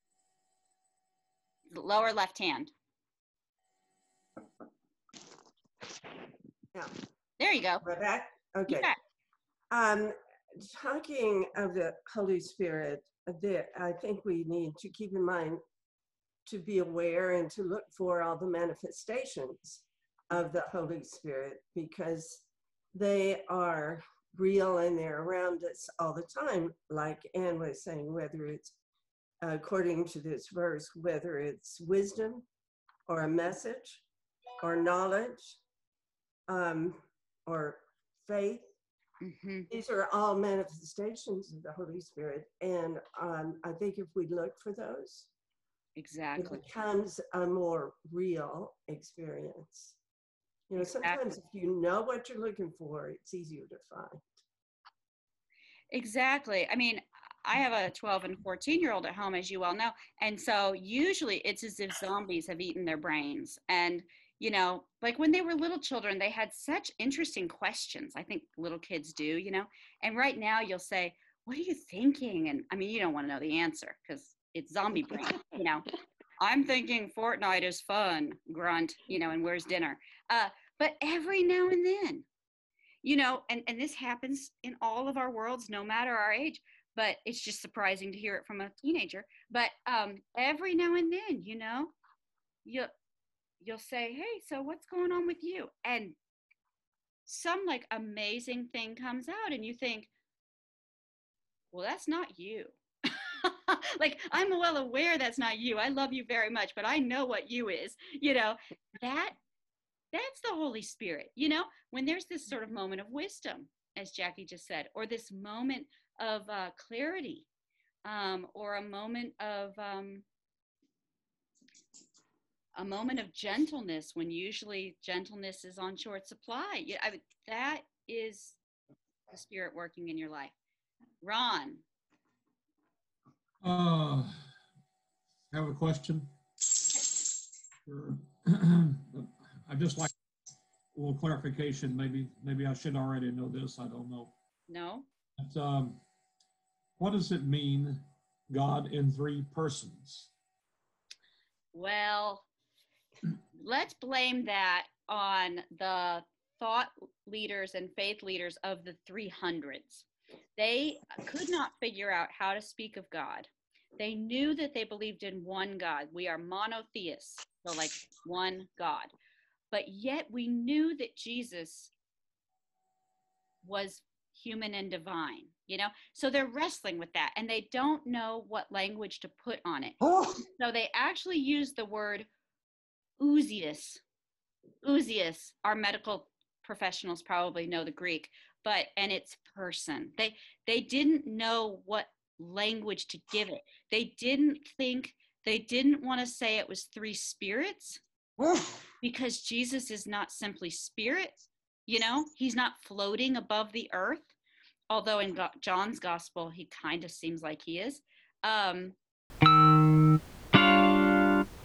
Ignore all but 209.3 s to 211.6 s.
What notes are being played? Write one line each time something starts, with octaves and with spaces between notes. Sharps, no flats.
D#3 E6
G3 D4 F4 C#5 F5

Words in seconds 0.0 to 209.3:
Lower left hand. Yeah. There you go. We're? Okay. Yeah. Um, talking of the Holy Spirit, there, I think we need to keep in mind to be aware and to look for all the manifestations of the Holy Spirit because they are real and they're around us all the time. Like Anne was saying, whether it's according to this verse, whether it's wisdom or a message or knowledge um, or faith. Mm-hmm. These are all manifestations of the Holy Spirit. And um, I think if we look for those, Exactly. it becomes a more real experience. You know, sometimes if you know what you're looking for, it's easier to find. exactly. I mean, I have a 12 and 14 year old at home, as you well know. And so usually it's as if zombies have eaten their brains. And, you know, like when they were little children, they had such interesting questions. I think little kids do, you know. And right now you'll say, What are you thinking? And I mean, you don't want to know the answer because it's zombie brain, you know. I'm thinking Fortnite is fun, grunt, you know, and where's dinner? Uh, but every now and then, you know, and, and this happens in all of our worlds, no matter our age, but it's just surprising to hear it from a teenager. But um, every now and then, you know, you you'll say, "Hey, so what's going on with you?" And some like amazing thing comes out, and you think, "Well, that's not you." like I'm well aware that's not you. I love you very much, but I know what you is. You know, that that's the Holy Spirit. You know, when there's this sort of moment of wisdom, as Jackie just said, or this moment of uh, clarity, um, or a moment of um, a moment of gentleness when usually gentleness is on short supply. Yeah, I, that is the Spirit working in your life. Ron, Uh, have a question? Sure. I'd just like a little clarification. Maybe, maybe I should already know this. I don't know. no? But, um, what does it mean, God in three persons? Well, let's blame that on the thought leaders and faith leaders of the 300s. They could not figure out how to speak of God. They knew that they believed in one God. We are monotheists, so like one God. But yet we knew that Jesus was human and divine, you know? So they're wrestling with that and they don't know what language to put on it. Oh. So they actually use the word ousios. Ousios, our medical professionals probably know the Greek, but and it's person. They they didn't know what language to give it. They didn't think they didn't want to say it was three spirits because Jesus is not simply spirit, you know? He's not floating above the earth, although in Go- John's gospel he kind of seems like he is. Um